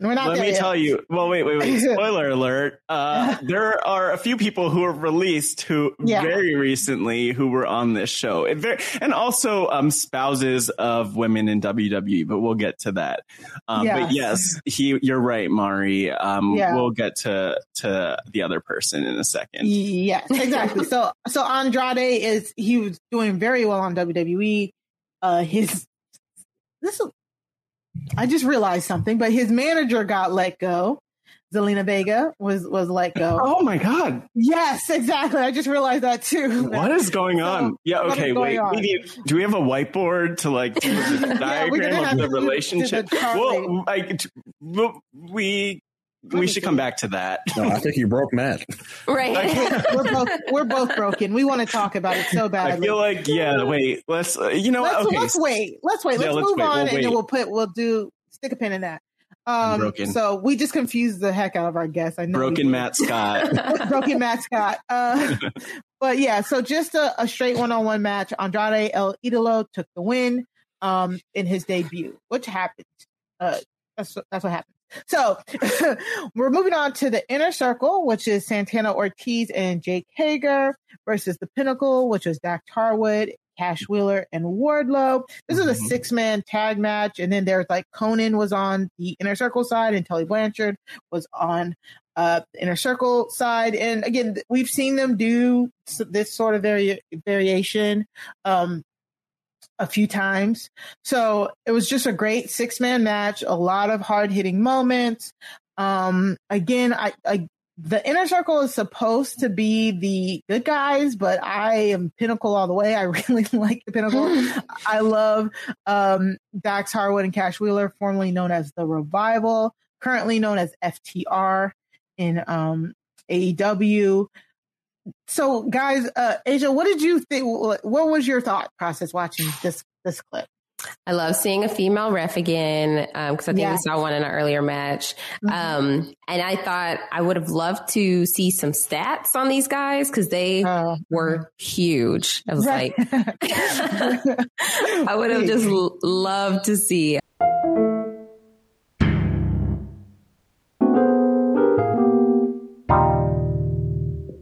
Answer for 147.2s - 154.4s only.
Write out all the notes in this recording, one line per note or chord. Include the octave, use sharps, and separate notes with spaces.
F5
E4
A3
C#2 G2 E3 G#3
A3 B3 C4 D4 F#4
B3 G#4 A4 C5
D4 G4 G#4 A#4 B4
A2 G#4 F5
A#3 B3 G4
D#2 A#2 C#3 G3 D#4 F4